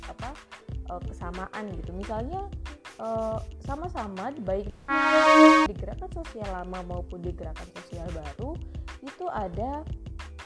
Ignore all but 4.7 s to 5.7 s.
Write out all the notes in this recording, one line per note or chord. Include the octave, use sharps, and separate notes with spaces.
C#4 D#4
C#5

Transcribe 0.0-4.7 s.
apa uh, kesamaan gitu misalnya sama-sama uh, baik